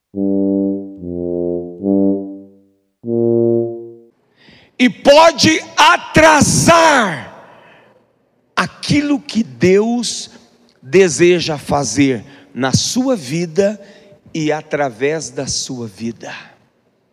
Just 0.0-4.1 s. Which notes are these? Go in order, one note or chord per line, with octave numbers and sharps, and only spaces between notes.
G2
F2
G2
A#2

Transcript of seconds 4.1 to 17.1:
e pode atrasar aquilo que Deus deseja fazer na sua vida e através da sua vida.